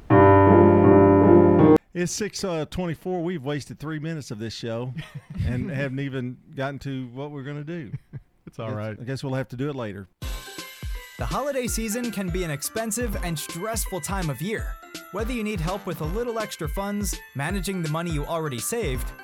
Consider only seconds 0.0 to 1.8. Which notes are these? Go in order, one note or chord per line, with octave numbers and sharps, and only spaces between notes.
G2
F3 G#3
G2
F3 G#3
D#3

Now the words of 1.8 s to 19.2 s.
it's six uh, twenty-four. We've wasted three minutes of this show, and haven't even gotten to what we're going to do. It's all right. I guess we'll have to do it later. The holiday season can be an expensive and stressful time of year. Whether you need help with a little extra funds, managing the money you already saved,